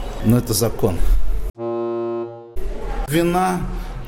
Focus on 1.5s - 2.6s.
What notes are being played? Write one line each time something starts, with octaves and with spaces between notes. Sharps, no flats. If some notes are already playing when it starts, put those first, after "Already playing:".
A#2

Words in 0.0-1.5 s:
но это закон.